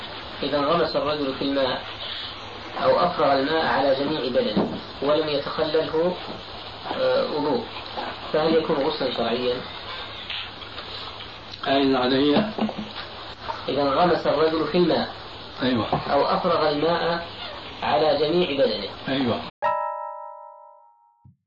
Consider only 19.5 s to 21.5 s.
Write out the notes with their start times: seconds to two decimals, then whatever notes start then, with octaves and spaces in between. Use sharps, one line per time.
19.62 D5 D#5 G#5 A#5 B5 E6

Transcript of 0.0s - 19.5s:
إذا انغمس الرجل في الماء أو أفرغ الماء على جميع بدنه ولم يتخلله آه، وضوء فهل يكون غسلا شرعيا؟ أين علي؟ إذا انغمس الرجل في الماء. أيوة. أو أفرغ الماء على جميع بدنه. أيوة.